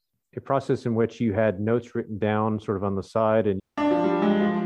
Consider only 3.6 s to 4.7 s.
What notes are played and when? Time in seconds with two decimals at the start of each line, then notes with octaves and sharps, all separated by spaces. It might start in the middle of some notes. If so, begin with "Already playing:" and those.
3.78 D4
3.91 F3
4.04 G3
4.22 G#3
4.40 F3